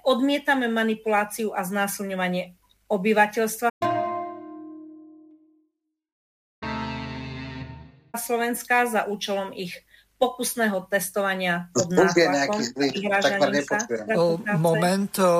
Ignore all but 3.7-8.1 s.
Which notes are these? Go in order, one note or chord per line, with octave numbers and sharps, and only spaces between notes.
D#4 F4
D#2 C3 A3 D#4 E5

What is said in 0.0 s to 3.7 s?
odmietame manipuláciu a znásilňovanie obyvateľstva